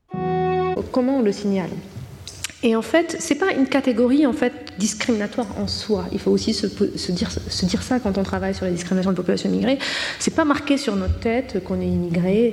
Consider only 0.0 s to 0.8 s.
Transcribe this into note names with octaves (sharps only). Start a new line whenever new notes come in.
E2 F#4